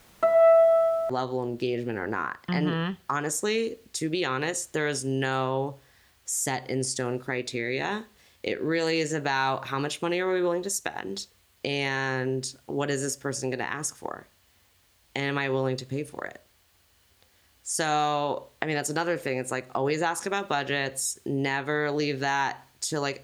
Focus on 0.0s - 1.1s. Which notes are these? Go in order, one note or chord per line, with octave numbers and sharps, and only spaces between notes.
E5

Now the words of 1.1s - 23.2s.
level of engagement or not? And honestly, to be honest, there is no set in stone criteria. It really is about how much money are we willing to spend and what is this person going to ask for? And am I willing to pay for it? So, I mean, that's another thing. It's like always ask about budgets. Never leave that to like